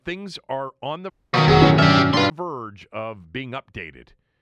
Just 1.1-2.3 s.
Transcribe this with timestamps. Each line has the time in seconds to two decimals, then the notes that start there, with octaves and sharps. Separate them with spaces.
1.34 B2 D#3 F3 F#3 D#6
1.48 F1 F#3 F#4 G#4
1.62 F#2 A2 E3 C#4
1.78 G2 F#3 C#4 D4 G4 E5 F6
2.13 G2 D4 B4 F5 C6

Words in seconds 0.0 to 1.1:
things are on the